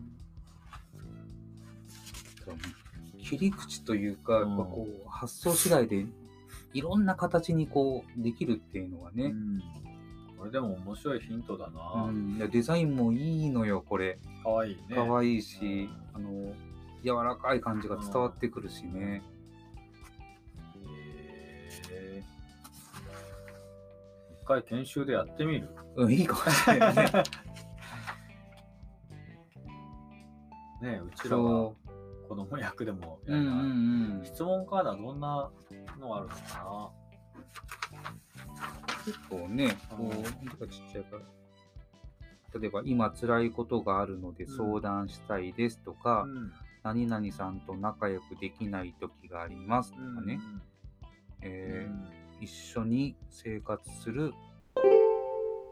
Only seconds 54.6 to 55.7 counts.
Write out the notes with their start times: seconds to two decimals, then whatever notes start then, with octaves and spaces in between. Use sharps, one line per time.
54.77 C5
54.84 G4
54.91 A4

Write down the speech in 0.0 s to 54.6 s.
切り口というか、うん。やっぱこう発想次第でいろんな形にこうできるっていうのがね、うんこれでも面白いヒントだうな。ん。いやデザインもいいのよこれ。かわいいね。可愛いし、うん。あの柔らかい感じが伝わってくるしね、へー。一回研修でやってみる？うん、いいかもしれないね。ねうちらはそ子供役でもう、うんうんうん、質問カードはどんなのがあるのか結構ねこううんなんかちっちゃいから。例えば今辛いことがあるので相談したいですとか、な。うん。何々さんと仲良くできない時がありますとかね、うんえーうん。一緒に生活する